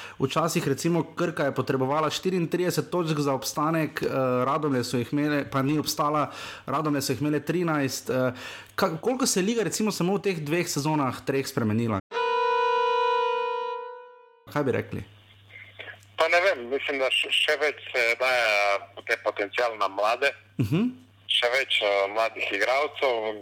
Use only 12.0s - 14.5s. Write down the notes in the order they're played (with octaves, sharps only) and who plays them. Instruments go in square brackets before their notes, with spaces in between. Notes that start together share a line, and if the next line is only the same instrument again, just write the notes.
[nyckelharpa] A#4 B4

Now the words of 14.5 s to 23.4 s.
Kaj bi rekli? Pa ne vem, mislim, da še več se daje te potencijal na mlade, uh mhm. -huh. še več uh, mladih igralcev.